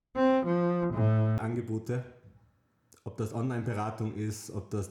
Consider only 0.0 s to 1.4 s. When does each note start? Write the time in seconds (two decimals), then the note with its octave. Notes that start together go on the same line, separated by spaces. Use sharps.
0.16 C4
0.46 F3
0.94 A2